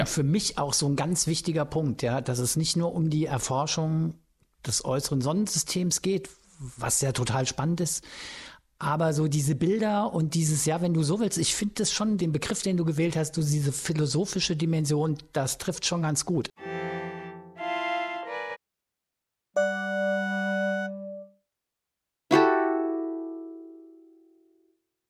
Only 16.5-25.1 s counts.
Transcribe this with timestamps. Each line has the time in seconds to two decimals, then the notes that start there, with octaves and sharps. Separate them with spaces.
16.60 F2 E3 F3 G4 A4 A5
17.58 E4 F4 E5 F5 A5 C6
18.25 A#4 B4 D5 G#5
19.56 G3 D5 F#5
22.31 E4 F#4 G4 A4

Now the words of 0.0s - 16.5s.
Und für mich auch so ein ganz wichtiger Punkt, ja, dass es nicht nur um die Erforschung des äußeren Sonnensystems geht, was ja total spannend ist. Aber so diese Bilder und dieses, ja, wenn du so willst, ich finde das schon, den Begriff, den du gewählt hast, du diese philosophische Dimension, das trifft schon ganz gut.